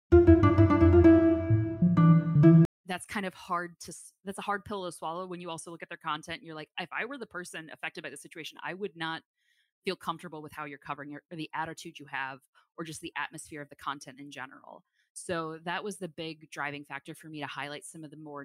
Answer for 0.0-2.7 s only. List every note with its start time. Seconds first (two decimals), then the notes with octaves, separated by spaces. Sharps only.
0.12 E2 F4
0.27 F2 E4
0.42 G2 D4
0.58 G2 E4
0.70 D4
0.81 F2 E4
0.93 F4
1.04 E4
1.50 A2
1.82 F3
1.97 E3 D4
2.35 D3
2.43 E3 E4